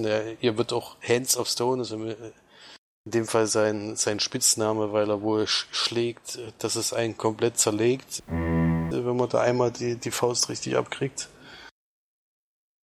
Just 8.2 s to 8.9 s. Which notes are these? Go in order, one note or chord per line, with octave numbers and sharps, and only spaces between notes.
E2